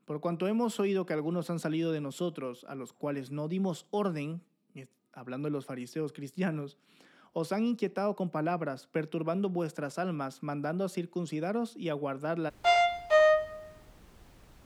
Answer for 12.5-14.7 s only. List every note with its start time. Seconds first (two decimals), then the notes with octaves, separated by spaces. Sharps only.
12.65 F5
13.11 D#5